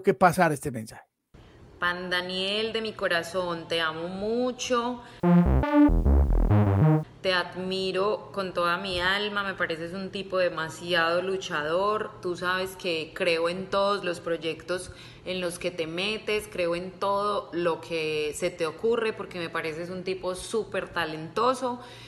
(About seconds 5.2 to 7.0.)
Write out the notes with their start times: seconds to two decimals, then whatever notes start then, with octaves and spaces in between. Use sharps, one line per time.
5.23 F3
5.46 C2
5.63 D4
5.89 E1
6.05 C#2
6.29 E1
6.50 G#2
6.66 G2
6.81 D#3